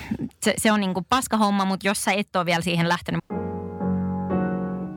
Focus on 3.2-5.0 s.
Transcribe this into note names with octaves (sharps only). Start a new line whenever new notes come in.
F#2 F3 G#3 A#3 G#4
F#2 C#3 F#3 A#3
D#2 C#3 F3 F#3 A#3 F#4
D#3